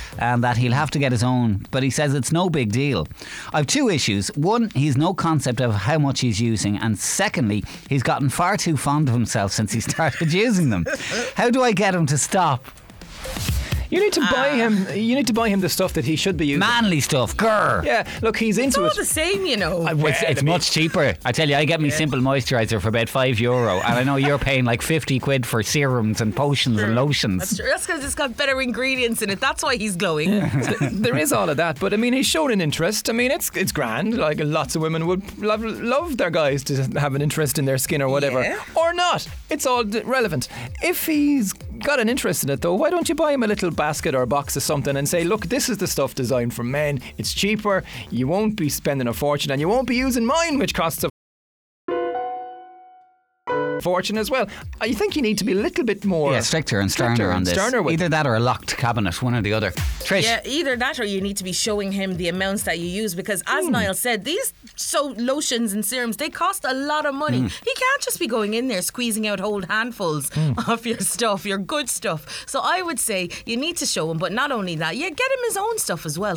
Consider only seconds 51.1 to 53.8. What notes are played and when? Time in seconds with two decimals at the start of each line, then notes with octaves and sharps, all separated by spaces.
51.88 F4 B4
52.15 F#5
53.47 D3 B4 B5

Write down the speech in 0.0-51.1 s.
and that he'll have to get his own, but he says it's no big deal. I've two issues. One, he's no concept of how much he's using, and secondly, he's gotten far too fond of himself since he started using them. How do I get him to stop? You need to buy him. You need to buy him the stuff that he should be using. Manly stuff, grr. Yeah, look, he's into It's into all it. the same, you know. Uh, It's, it's much cheaper. I tell you, I get me simple moisturizer for about five euro, and I know you're paying like fifty quid for serums and potions and lotions. That's true. That's because it's got better ingredients in it. That's why he's glowing. there is all of that, but I mean, he's shown an interest. I mean, it's it's grand. Like lots of women would love, love their guys to have an interest in their skin or whatever, Yeah. or not. It's all d- relevant. If he's got an interest in it, though, why don't you buy him a little basket or a box of something and say, look, this is the stuff designed for men. It's cheaper. You won't be spending a fortune, and you won't be using mine, which costs a